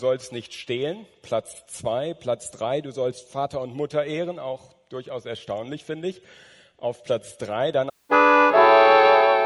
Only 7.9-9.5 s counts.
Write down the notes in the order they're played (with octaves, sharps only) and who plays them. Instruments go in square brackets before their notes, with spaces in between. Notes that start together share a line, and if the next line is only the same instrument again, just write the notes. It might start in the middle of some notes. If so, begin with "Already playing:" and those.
[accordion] D4 B4 [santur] G#4
[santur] E4 F#4 E5 [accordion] G#4 [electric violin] A4 G5 [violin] C#5